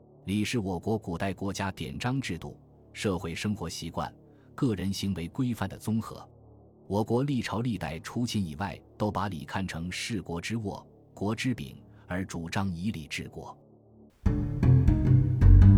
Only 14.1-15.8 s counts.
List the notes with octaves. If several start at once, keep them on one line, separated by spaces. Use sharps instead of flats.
A2 D3
F2 C3
D#4
G2 C3
F#1 D3
G2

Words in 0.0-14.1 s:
礼是我国古代国家典章制度、社会生活习惯、个人行为规范的综合。我国历朝历代除秦以外，都把礼看成事国之握、国之柄，而主张以礼治国。